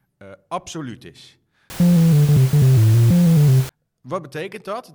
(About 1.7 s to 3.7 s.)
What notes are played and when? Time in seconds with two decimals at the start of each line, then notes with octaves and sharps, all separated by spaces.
1.80 F3
1.96 E3
2.12 D3
2.28 D3
2.36 C3
2.53 D3
2.62 C3
2.77 A2
2.94 A#2
3.10 F3
3.26 E3
3.37 D3
3.48 C3